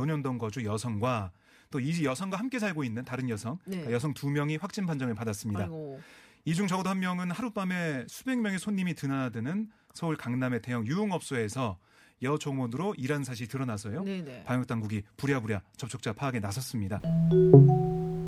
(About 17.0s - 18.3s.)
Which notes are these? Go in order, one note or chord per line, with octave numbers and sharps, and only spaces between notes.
E3
F#4
C#3
F#5